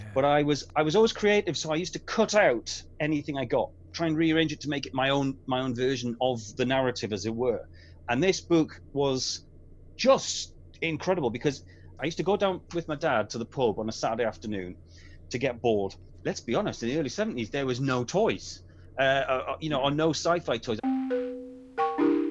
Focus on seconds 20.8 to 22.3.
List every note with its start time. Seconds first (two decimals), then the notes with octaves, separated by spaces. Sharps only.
20.83 C4
21.10 B4
21.78 A#4 G5 C#6
21.98 D4 E4 G4 A#4